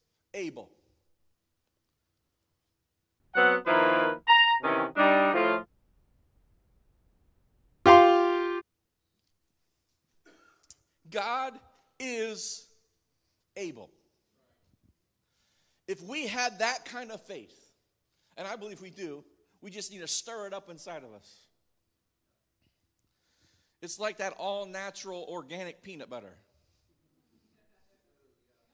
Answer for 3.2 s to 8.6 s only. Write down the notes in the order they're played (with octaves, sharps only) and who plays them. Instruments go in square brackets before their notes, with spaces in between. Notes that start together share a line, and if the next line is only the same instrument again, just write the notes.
[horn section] F#3 B3 C4 F#5
D#3 F3 A#3 E4 A#4 B4
A#5
C3 D#3 E3 C#4
G3 D4 D#4
A2 F3 F4
[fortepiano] F4 G4 F5 C6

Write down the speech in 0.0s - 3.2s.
able.